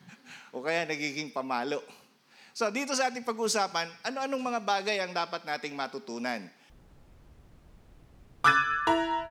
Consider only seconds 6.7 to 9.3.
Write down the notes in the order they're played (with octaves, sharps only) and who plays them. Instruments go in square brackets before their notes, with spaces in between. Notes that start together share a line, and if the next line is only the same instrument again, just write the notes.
[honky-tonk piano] D6 E6 F#6 G#6 A6 D#7
E4 A#5